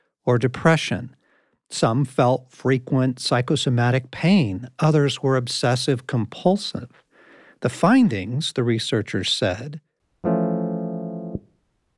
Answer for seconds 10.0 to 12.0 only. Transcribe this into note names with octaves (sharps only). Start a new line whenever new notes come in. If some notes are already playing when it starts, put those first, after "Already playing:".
E3 F3 A3 C#4 F4